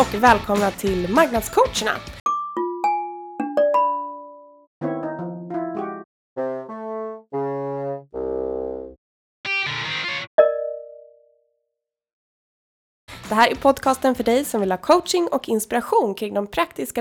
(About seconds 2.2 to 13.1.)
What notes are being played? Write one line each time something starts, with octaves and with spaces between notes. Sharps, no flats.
D6
F4
G#5
D4
D5
B5
D#3 B3 C4 E4 C#5
D#4
F3
E4 F4
G#3 F#4 G4
C3
A3
C#3
C2
G4
A#2 D3
D#3 C4
F4 C#5
A#4 D5 D#5